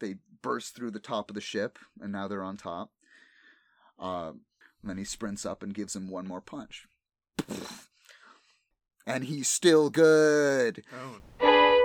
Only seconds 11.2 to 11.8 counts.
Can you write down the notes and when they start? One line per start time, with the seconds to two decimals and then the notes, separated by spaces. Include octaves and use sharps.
11.41 D4 G#4 B4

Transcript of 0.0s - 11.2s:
They burst through the top of the ship, and now they're on top. Uh, and then he sprints up and gives him one more punch. And he's still good. Oh, no.